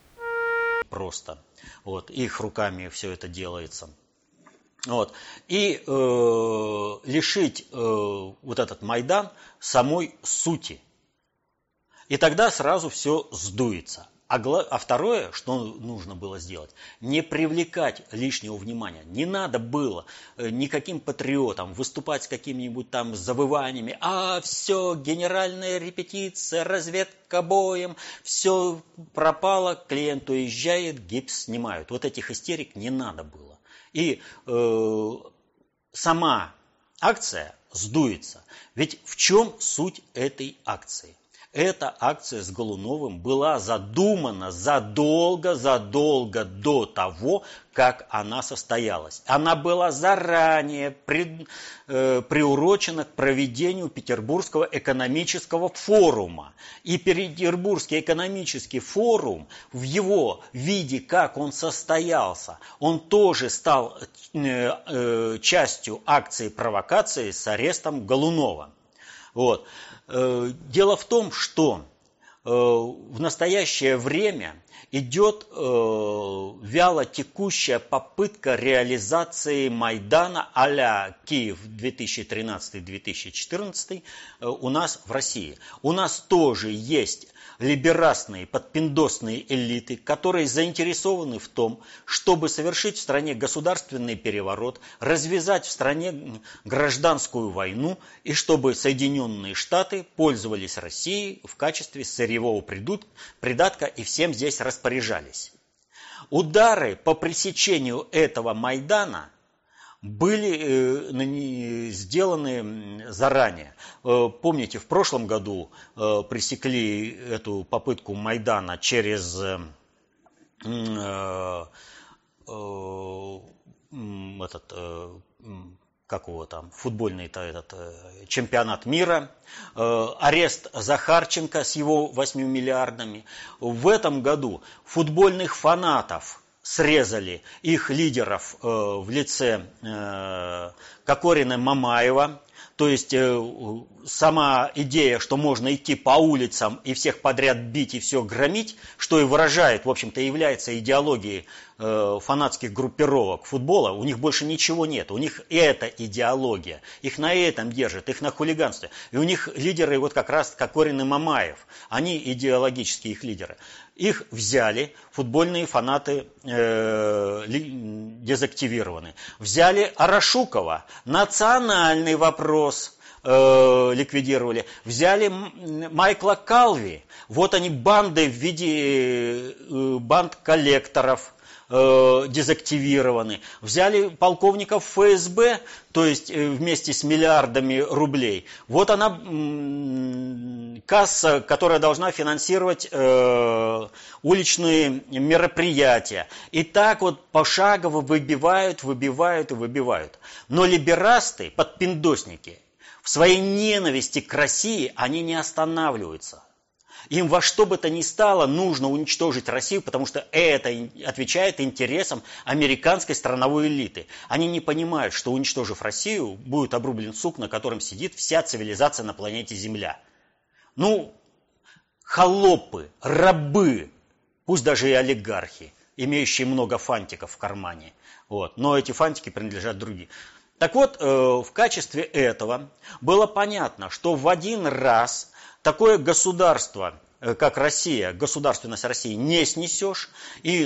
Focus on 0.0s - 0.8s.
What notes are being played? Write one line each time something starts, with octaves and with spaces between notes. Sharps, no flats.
A#4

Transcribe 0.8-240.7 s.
просто, вот, их руками все это делается. Вот. И э, лишить э, вот этот Майдан самой сути. И тогда сразу все сдуется. А, а второе, что нужно было сделать, не привлекать лишнего внимания. Не надо было э, никаким патриотам выступать с какими-нибудь там завываниями. А все, генеральная репетиция, разведка боем, все пропало, клиент уезжает, гипс снимают. Вот этих истерик не надо было. И э, сама акция сдуется. Ведь в чем суть этой акции? Эта акция с Голуновым была задумана задолго-задолго до того, как она состоялась. Она была заранее при, э, приурочена к проведению Петербургского экономического форума. И Петербургский экономический форум в его виде, как он состоялся, он тоже стал э, э, частью акции провокации с арестом Голунова. Вот. Э, дело в том, что э, в настоящее время идет э, вяло текущая попытка реализации Майдана а-ля Киев 2013-2014 у нас в России. У нас тоже есть либерастные, подпиндосные элиты, которые заинтересованы в том, чтобы совершить в стране государственный переворот, развязать в стране гражданскую войну и чтобы Соединенные Штаты пользовались Россией в качестве сырьевого придатка и всем здесь распоряжались. Удары по пресечению этого Майдана были э, сделаны заранее. Э, помните, в прошлом году э, пресекли эту попытку Майдана через этот, как его там, футбольный -то этот, чемпионат мира, арест Захарченко с его 8 миллиардами. В этом году футбольных фанатов– срезали их лидеров э, в лице э, Кокорина Мамаева, То есть э, сама идея, что можно идти по улицам и всех подряд бить и все громить, что и выражает, в общем-то, является идеологией э, фанатских группировок футбола, у них больше ничего нет. У них эта идеология. Их на этом держат, их на хулиганстве. И у них лидеры вот как раз Кокорин и Мамаев. Они идеологические их лидеры. Их взяли, футбольные фанаты э, дезактивированы. Взяли Арашукова, национальный вопрос э, ликвидировали. Взяли Майкла Калви, вот они банды в виде э, банд коллекторов э, дезактивированы. Взяли полковников ФСБ, то есть э, вместе с миллиардами рублей. Вот она касса, которая должна финансировать э, уличные мероприятия. И так вот пошагово выбивают, выбивают и выбивают. Но либерасты, подпиндосники, в своей ненависти к России они не останавливаются. Им во что бы то ни стало нужно уничтожить Россию, потому что это отвечает интересам американской страновой элиты. Они не понимают, что уничтожив Россию, будет обрублен сук, на котором сидит вся цивилизация на планете Земля. Ну, холопы, рабы, пусть даже и олигархи, имеющие много фантиков в кармане. Вот. Но эти фантики принадлежат другим. Так вот, э, в качестве этого было понятно, что в один раз такое государство, э, как Россия, государственность России не снесешь, и